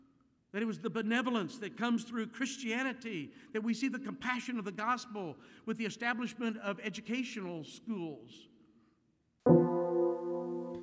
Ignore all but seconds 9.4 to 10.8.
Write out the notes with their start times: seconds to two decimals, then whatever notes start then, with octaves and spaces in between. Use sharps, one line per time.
9.46 F3 B3